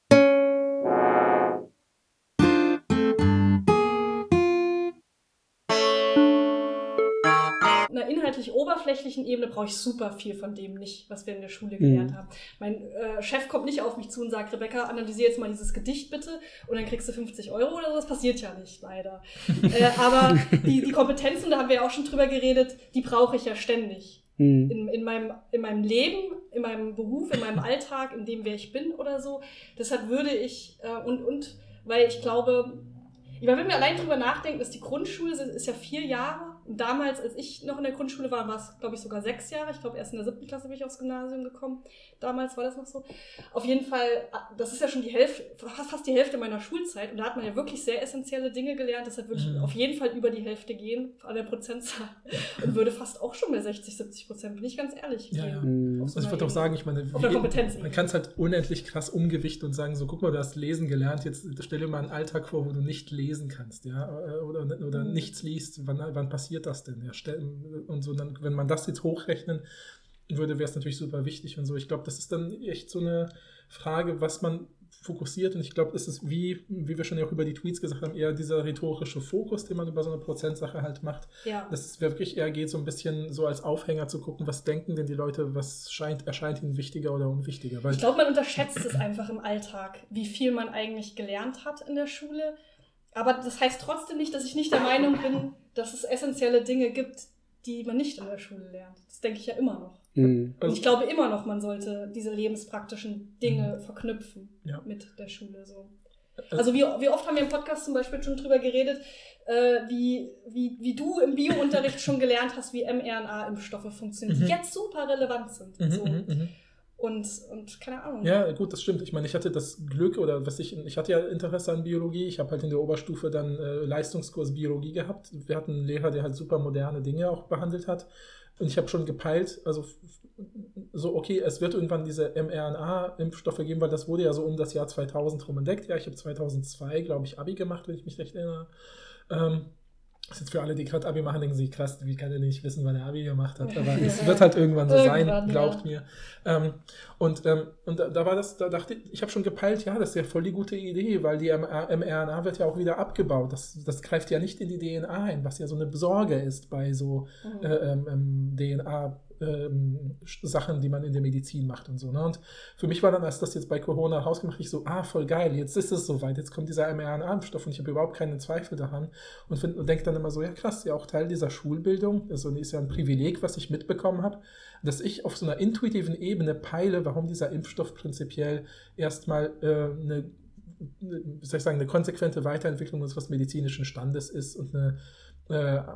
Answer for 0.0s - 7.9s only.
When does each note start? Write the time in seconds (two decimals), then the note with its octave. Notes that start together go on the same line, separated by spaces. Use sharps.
0.11 C#4
0.83 F2 G#2 B2
2.39 D4 D#4 F4 C5
2.90 A3 C4
3.19 G2 D4
3.67 A#3 G#4
4.32 F4
5.69 A3 C#4
6.16 D4
6.98 A4
7.24 D#3 E6 G#6 D7
7.61 A#2 G#3 A#5 D#6 F6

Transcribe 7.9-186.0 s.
einer inhaltlich oberflächlichen Ebene brauche ich super viel von dem nicht, was wir in der Schule gelernt Mhm. haben. Mein äh, Chef kommt nicht auf mich zu und sagt, Rebecca, analysiere jetzt mal dieses Gedicht bitte und dann kriegst du 50 Euro oder so. Das passiert ja nicht, leider. äh, aber die, die Kompetenzen, da haben wir ja auch schon drüber geredet, die brauche ich ja ständig Hm. in, in, meinem, in meinem Leben, in meinem Beruf, in meinem Alltag, in dem, wer ich bin oder so. Deshalb würde ich, äh, und, und weil ich glaube, ich meine, wenn wir allein drüber nachdenken, dass die Grundschule ist, ist ja vier Jahre. Damals, als ich noch in der Grundschule war, war es, glaube ich, sogar sechs Jahre. Ich glaube, erst in der siebten Klasse bin ich aufs Gymnasium gekommen. Damals war das noch so. Auf jeden Fall, das ist ja schon die Hälfte, fast die Hälfte meiner Schulzeit. Und da hat man ja wirklich sehr essentielle Dinge gelernt. Deshalb würde ich Mhm. auf jeden Fall über die Hälfte gehen, an der Prozentzahl. Und würde fast auch schon bei 60, 70 Prozent, bin ich ganz ehrlich. Ja, ja. Hm. Auf so Also ich würde auch sagen, ich meine, wie- Kompetenz. man kann es halt unendlich krass umgewichten und sagen, so guck mal, du hast lesen gelernt, jetzt stell dir mal einen Alltag vor, wo du nicht lesen kannst, ja, oder, oder Mhm. nichts liest, wann, wann passiert das denn? Ja, und so, dann, wenn man das jetzt hochrechnen würde, wäre es natürlich super wichtig und so. Ich glaube, das ist dann echt so eine Frage, was man fokussiert und ich glaube, es ist wie, wie wir schon ja auch über die Tweets gesagt haben, eher dieser rhetorische Fokus, den man über so eine Prozentsache halt macht, Ja. dass es wirklich eher geht, so ein bisschen so als Aufhänger zu gucken, was denken denn die Leute, was scheint, erscheint ihnen wichtiger oder unwichtiger. Weil Ich glaube, man unterschätzt es einfach im Alltag, wie viel man eigentlich gelernt hat in der Schule. Aber das heißt trotzdem nicht, dass ich nicht der Meinung bin, dass es essentielle Dinge gibt, die man nicht in der Schule lernt. Das denke ich ja immer noch. Hm. Und ich glaube immer noch, man sollte diese lebenspraktischen Dinge verknüpfen Ja. mit der Schule. So. Also wie, wie oft haben wir im Podcast zum Beispiel schon drüber geredet, äh, wie, wie, wie du im Biounterricht schon gelernt hast, wie mRNA-Impfstoffe funktionieren, Mhm. die jetzt super relevant sind. Mhm, so. Und, und keine Ahnung. Ja, gut, das stimmt. Ich meine, ich hatte das Glück oder was ich, ich hatte ja Interesse an Biologie. Ich habe halt in der Oberstufe dann äh, Leistungskurs Biologie gehabt. Wir hatten einen Lehrer, der halt super moderne Dinge auch behandelt hat. Und ich habe schon gepeilt, also so, okay, es wird irgendwann diese mRNA-Impfstoffe geben, weil das wurde ja so um das Jahr 2000 rum entdeckt. Ja, ich habe 2002, glaube ich, Abi gemacht, wenn ich mich recht erinnere. Ähm, das ist jetzt für alle, die gerade Abi machen, denken sich, krass, wie kann der nicht wissen, wann er Abi gemacht hat? Aber es wird halt irgendwann so sein, Irgendwann, glaubt ja. mir. Ähm, und ähm, und da, da war das, da dachte ich, ich habe schon gepeilt, ja, das ist ja voll die gute Idee, weil die MR mRNA wird ja auch wieder abgebaut. Das, das greift ja nicht in die DNA ein, was ja so eine Sorge ist bei so Mhm. äh, ähm, ähm, DNA. Ähm, Sachen, die man in der Medizin macht und so. Ne? Und für mich war dann, als das jetzt bei Corona rausgemacht, ich so, ah, voll geil, jetzt ist es soweit, jetzt kommt dieser mRNA-Impfstoff und ich habe überhaupt keinen Zweifel daran und, und denke dann immer so, ja krass, ja auch Teil dieser Schulbildung, also ist ja ein Privileg, was ich mitbekommen habe, dass ich auf so einer intuitiven Ebene peile, warum dieser Impfstoff prinzipiell erstmal äh, eine, wie soll ich sagen, eine konsequente Weiterentwicklung unseres medizinischen Standes ist und eine äh,